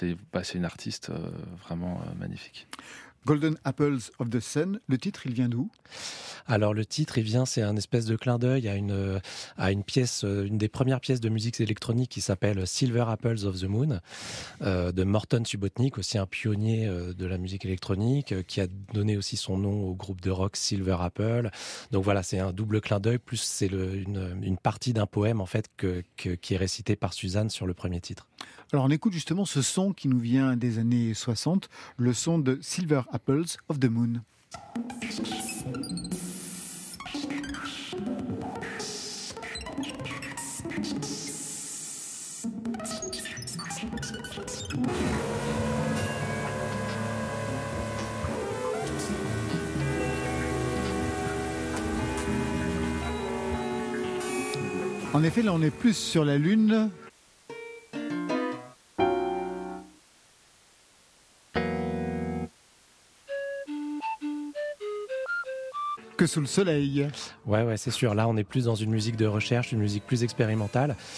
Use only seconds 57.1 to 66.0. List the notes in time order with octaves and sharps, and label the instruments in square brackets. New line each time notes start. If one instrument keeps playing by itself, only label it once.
[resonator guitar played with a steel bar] A#4
A#3 D4
F3
B3 C4 D#4 F4 B4
B2
[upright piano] B1 F#3 C#4 F4 F#4 G5
[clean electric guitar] E2 F#3 A#3 B3
[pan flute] C#5
D4
A5
D4
D5
G#4
C5
F6
C5
D6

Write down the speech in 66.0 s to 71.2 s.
que sous le soleil. Ouais, ouais, c'est sûr. Là, on est plus dans une musique de recherche, une musique plus expérimentale.